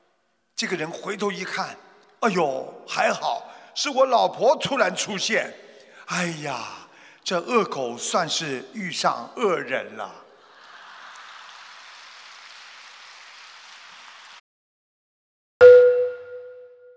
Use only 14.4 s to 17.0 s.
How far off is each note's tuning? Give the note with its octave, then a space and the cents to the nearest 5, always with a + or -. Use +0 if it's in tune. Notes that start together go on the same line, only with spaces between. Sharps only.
B4 +0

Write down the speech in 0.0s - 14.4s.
这个人回头一看，哎呦，还好是我老婆突然出现。哎呀，这恶狗算是遇上恶人了。